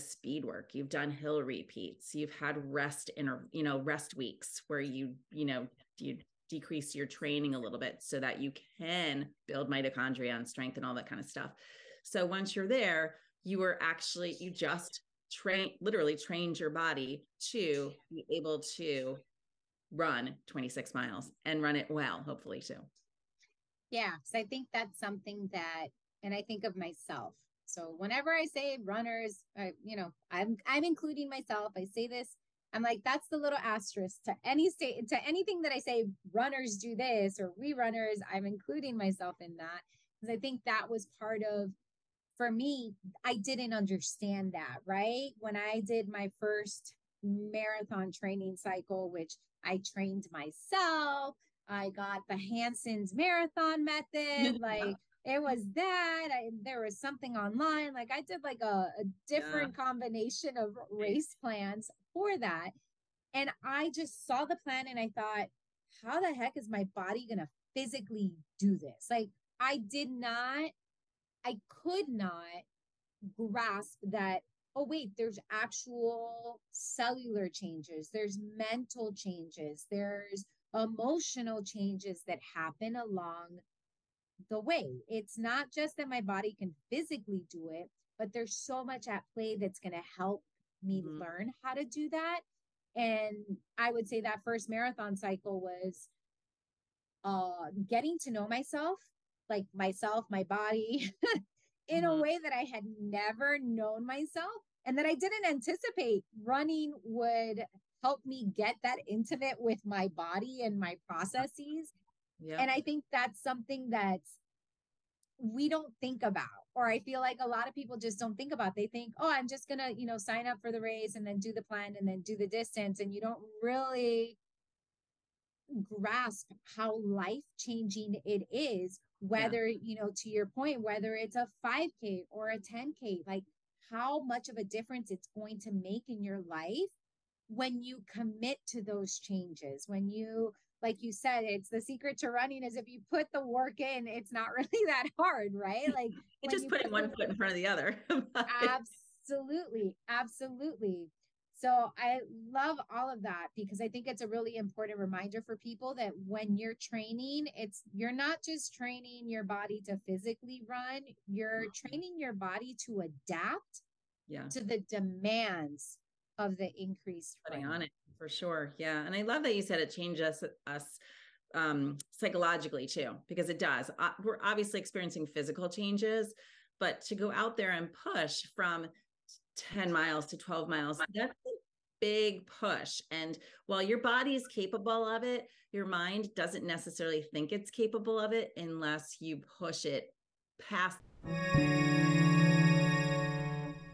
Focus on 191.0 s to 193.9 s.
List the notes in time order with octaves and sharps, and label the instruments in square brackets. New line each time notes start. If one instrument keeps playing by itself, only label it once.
[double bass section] E3 F#3 [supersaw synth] C#5 A#6 D#7
[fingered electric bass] D3 D4